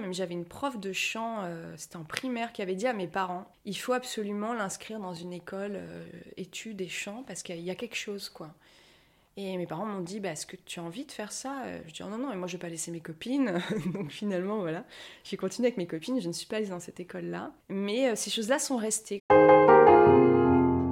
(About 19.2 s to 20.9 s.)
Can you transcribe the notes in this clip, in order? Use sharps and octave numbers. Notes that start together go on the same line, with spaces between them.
D#3 G#4 C5
G#4 C5
A#3 G4 A#4
F4 G#4
C3
F2